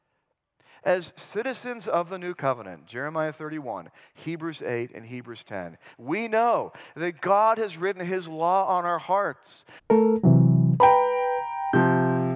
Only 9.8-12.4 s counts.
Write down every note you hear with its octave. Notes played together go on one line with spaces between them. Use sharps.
A3 A4 A#4
C3 E3 F#3
B4 G5 A#5 B5
C3 F3 G6